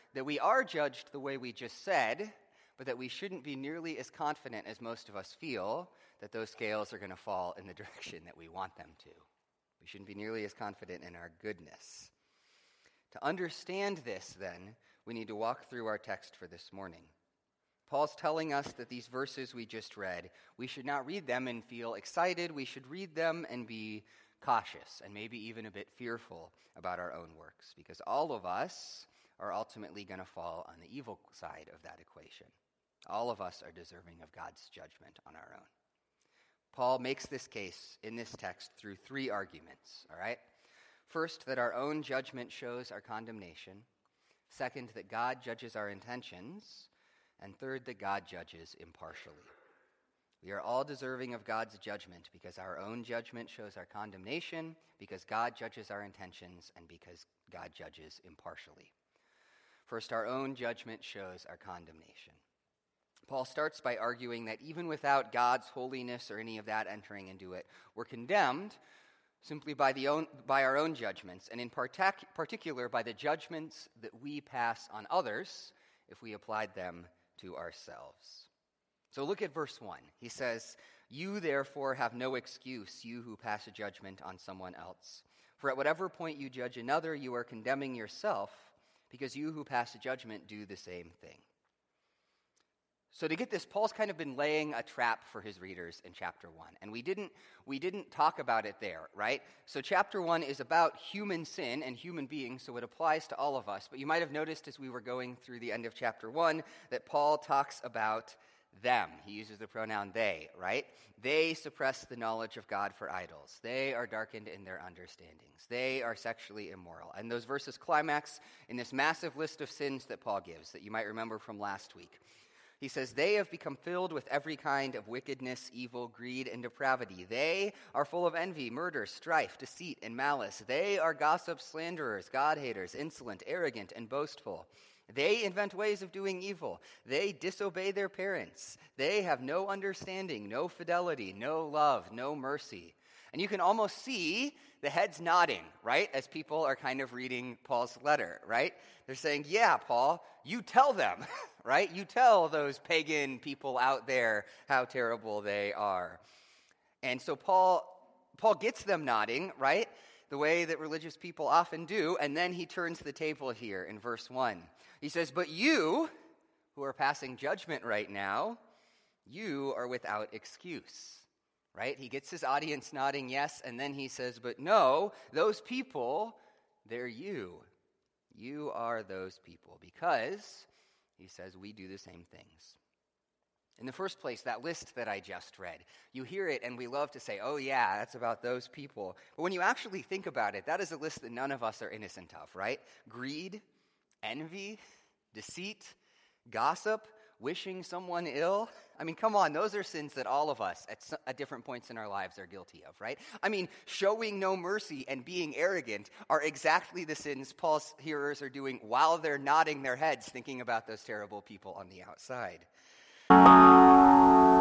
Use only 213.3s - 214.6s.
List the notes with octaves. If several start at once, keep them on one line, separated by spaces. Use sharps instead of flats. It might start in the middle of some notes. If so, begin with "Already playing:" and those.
Already playing: F#3 A3 C#4
D#6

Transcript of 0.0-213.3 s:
that we are judged the way we just said, but that we shouldn't be nearly as confident as most of us feel that those scales are going to fall in the direction that we want them to. We shouldn't be nearly as confident in our goodness. To understand this, then, we need to walk through our text for this morning. Paul's telling us that these verses we just read, we should not read them and feel excited. We should read them and be cautious and maybe even a bit fearful about our own works because all of us are ultimately going to fall on the evil side of that equation. All of us are deserving of God's judgment on our own. Paul makes this case in this text through three arguments, all right? First, that our own judgment shows our condemnation. Second, that God judges our intentions. And third, that God judges impartially. We are all deserving of God's judgment because our own judgment shows our condemnation, because God judges our intentions, and because God judges impartially. First, our own judgment shows our condemnation. Paul starts by arguing that even without God's holiness or any of that entering into it, we're condemned simply by, the own, by our own judgments, and in partic- particular by the judgments that we pass on others if we applied them to ourselves. So look at verse 1. He says, You therefore have no excuse, you who pass a judgment on someone else. For at whatever point you judge another, you are condemning yourself, because you who pass a judgment do the same thing. So to get this, Paul's kind of been laying a trap for his readers in chapter 1. And we didn't we didn't talk about it there, right? So chapter 1 is about human sin and human beings, so it applies to all of us. But you might have noticed as we were going through the end of chapter 1 that Paul talks about them. He uses the pronoun they, right? They suppress the knowledge of God for idols. They are darkened in their understandings. They are sexually immoral. And those verses climax in this massive list of sins that Paul gives that you might remember from last week. He says, They have become filled with every kind of wickedness, evil, greed, and depravity. They are full of envy, murder, strife, deceit, and malice. They are gossips, slanderers, God haters, insolent, arrogant, and boastful. They invent ways of doing evil. They disobey their parents. They have no understanding, no fidelity, no love, no mercy. And you can almost see the heads nodding, right, as people are kind of reading Paul's letter, right? They're saying, Yeah, Paul, you tell them, right? You tell those pagan people out there how terrible they are. And so Paul, Paul gets them nodding, right? The way that religious people often do. And then he turns the table here in verse 1. He says, But you, who are passing judgment right now, you are without excuse right? He gets his audience nodding yes, and then he says, But no, those people, they're you. You are those people because, he says, we do the same things. In the first place, that list that I just read, you hear it and we love to say, oh, yeah, that's about those people. But when you actually think about it, that is a list that none of us are innocent of, right? Greed, envy, deceit, gossip, wishing someone ill. I mean, come on, those are sins that all of us at, at, different points in our lives are guilty of, right? I mean, showing no mercy and being arrogant are exactly the sins Paul's hearers are doing while they're nodding their heads thinking about those terrible people on the outside.